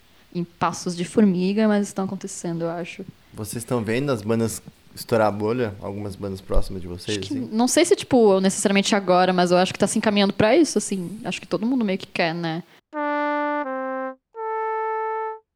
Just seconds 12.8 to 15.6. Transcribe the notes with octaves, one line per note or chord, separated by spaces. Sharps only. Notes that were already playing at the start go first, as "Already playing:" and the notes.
D4
C4
A4